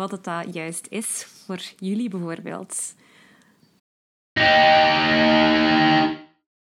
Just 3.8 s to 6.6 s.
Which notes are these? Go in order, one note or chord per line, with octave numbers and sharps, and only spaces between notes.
D#4 G4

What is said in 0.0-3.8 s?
wat het dat juist is voor jullie bijvoorbeeld?